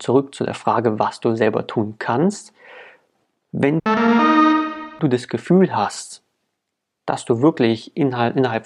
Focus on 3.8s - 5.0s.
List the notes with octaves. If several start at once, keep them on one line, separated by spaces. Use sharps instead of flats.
A3
A#3
A#3
D#4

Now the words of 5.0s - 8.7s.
du das Gefühl hast, dass du wirklich innerhalb